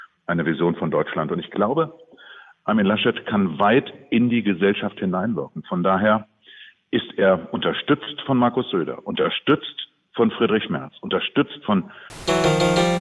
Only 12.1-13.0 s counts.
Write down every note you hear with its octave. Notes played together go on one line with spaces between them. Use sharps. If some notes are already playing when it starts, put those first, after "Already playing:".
E3 F#3
D#3 F3
D#3 F3
F3 G3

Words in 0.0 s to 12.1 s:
eine Vision von Deutschland. Und ich glaube, Armin Laschet kann weit in die Gesellschaft hineinwirken. Von daher ist er unterstützt von Markus Söder, unterstützt von Friedrich Merz, unterstützt von